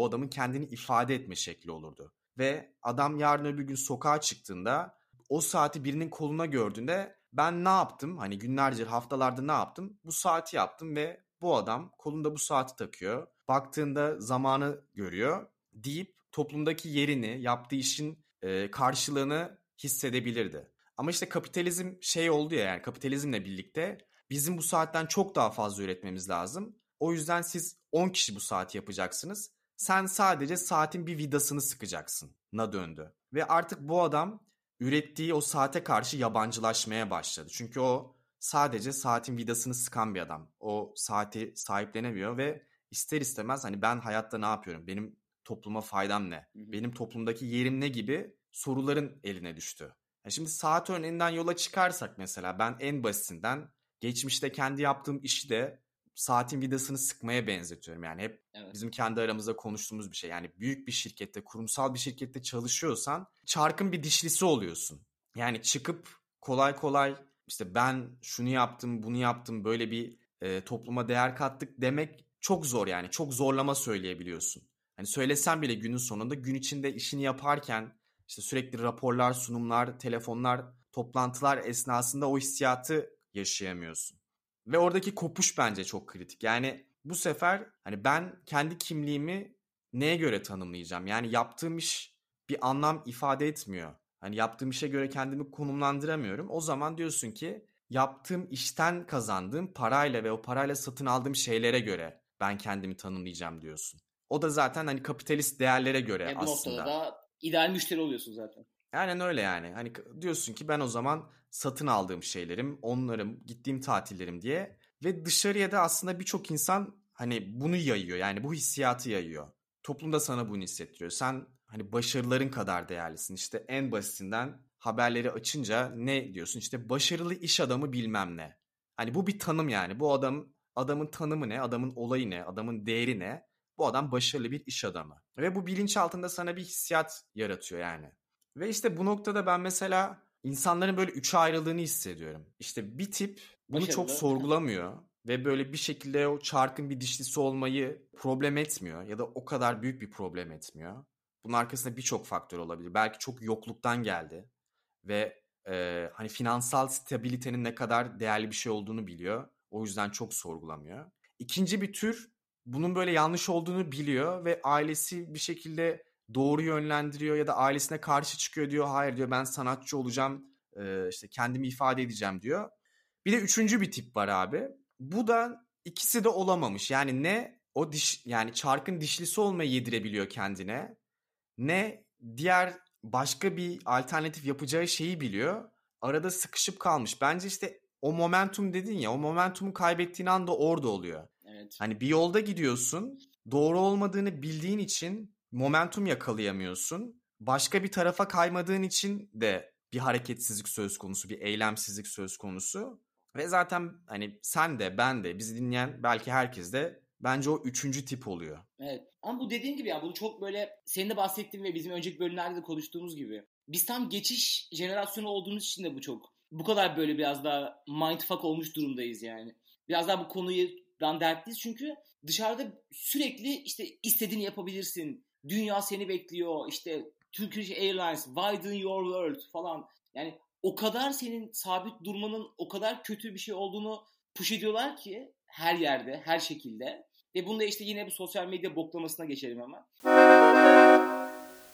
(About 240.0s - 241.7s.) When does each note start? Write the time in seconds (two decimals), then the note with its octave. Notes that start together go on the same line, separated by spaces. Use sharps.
240.05 C4 D#4 F#4
240.16 C5
240.29 C5
240.41 A#4
240.52 C4 D#4 F#4 C5
240.64 C#5
240.75 C5